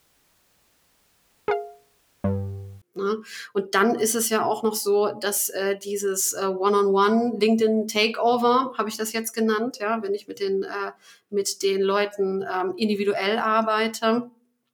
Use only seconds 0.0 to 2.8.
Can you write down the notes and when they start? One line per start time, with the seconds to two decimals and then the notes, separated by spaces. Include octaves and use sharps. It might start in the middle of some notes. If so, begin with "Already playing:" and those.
1.48 G#4 A#4 F5
2.24 G2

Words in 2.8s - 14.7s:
Ne? Und dann ist es ja auch noch so, dass äh, dieses äh, One-on-One LinkedIn Takeover, habe ich das jetzt genannt, ja, wenn ich mit den äh, mit den Leuten ähm, individuell arbeite,